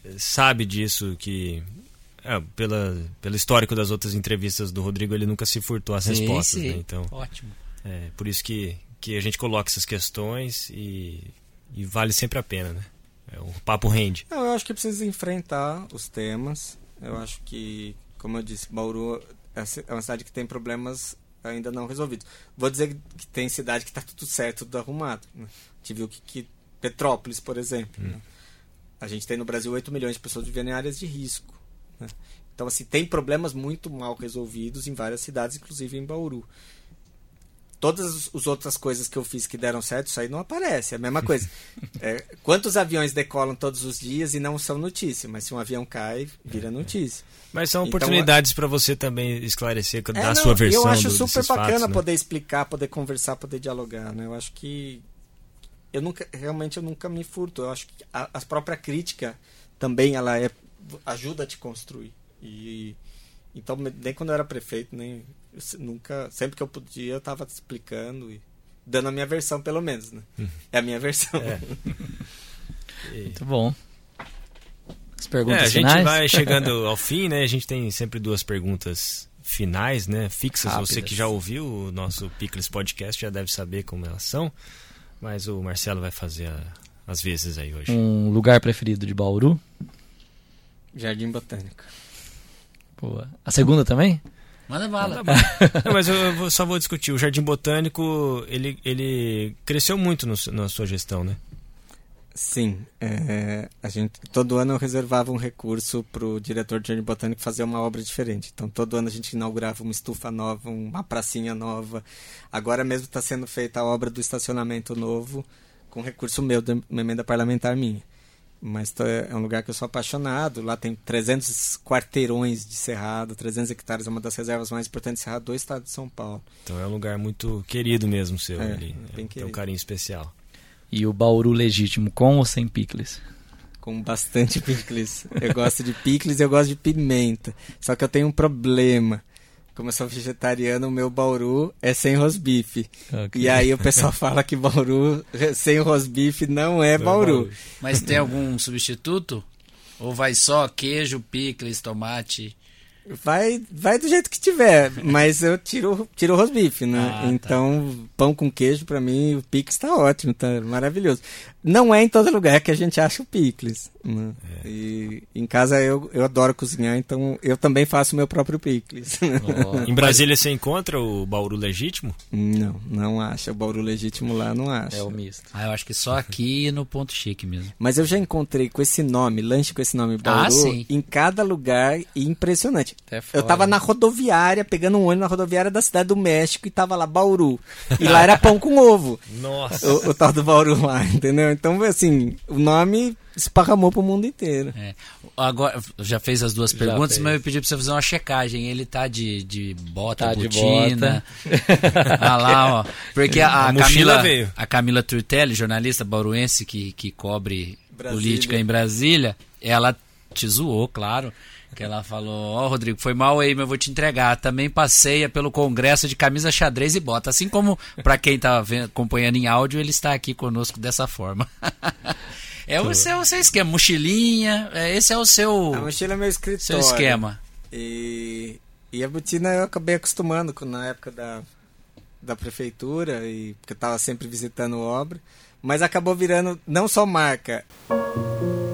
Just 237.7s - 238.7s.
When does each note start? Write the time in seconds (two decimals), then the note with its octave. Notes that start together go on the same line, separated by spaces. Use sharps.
237.90 A#3 C#5
238.16 A#2
238.41 F3